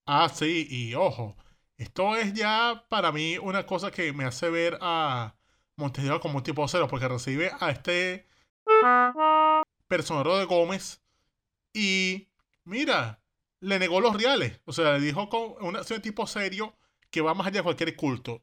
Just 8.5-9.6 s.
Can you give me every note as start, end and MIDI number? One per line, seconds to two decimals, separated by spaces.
8.69 8.78 69
8.83 9.05 59
9.18 9.59 63